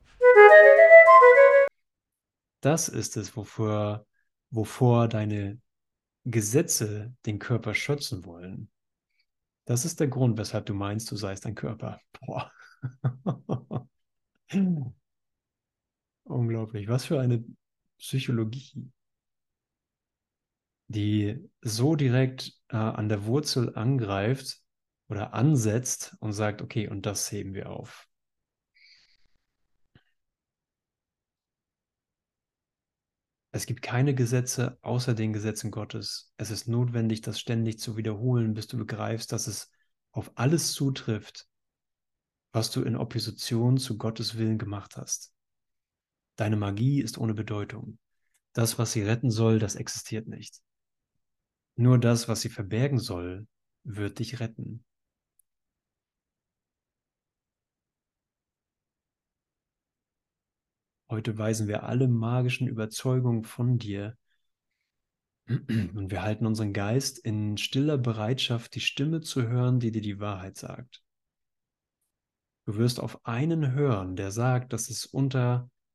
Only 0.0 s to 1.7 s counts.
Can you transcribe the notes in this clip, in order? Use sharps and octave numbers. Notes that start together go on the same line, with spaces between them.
B4
G#4
D#5
C#5
E5
E5
C6
B4
C#5
C#5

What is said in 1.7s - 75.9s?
Das ist es, wovor, wovor deine Gesetze den Körper schützen wollen. Das ist der Grund, weshalb du meinst, du seist ein Körper. Boah. Unglaublich. Was für eine Psychologie, die so direkt äh, an der Wurzel angreift oder ansetzt und sagt, okay, und das heben wir auf. Es gibt keine Gesetze außer den Gesetzen Gottes. Es ist notwendig, das ständig zu wiederholen, bis du begreifst, dass es auf alles zutrifft, was du in Opposition zu Gottes Willen gemacht hast. Deine Magie ist ohne Bedeutung. Das, was sie retten soll, das existiert nicht. Nur das, was sie verbergen soll, wird dich retten. Heute weisen wir alle magischen Überzeugungen von dir und wir halten unseren Geist in stiller Bereitschaft, die Stimme zu hören, die dir die Wahrheit sagt. Du wirst auf einen hören, der sagt, dass es unter